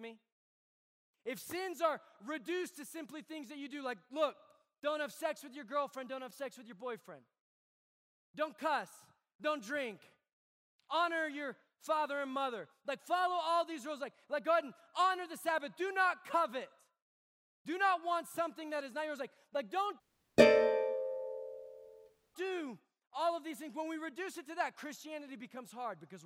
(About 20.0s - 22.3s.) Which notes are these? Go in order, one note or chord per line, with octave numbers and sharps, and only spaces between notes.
A4 C5 D5 D#5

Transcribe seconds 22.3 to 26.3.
do all of these things. When we reduce it to that, Christianity becomes hard because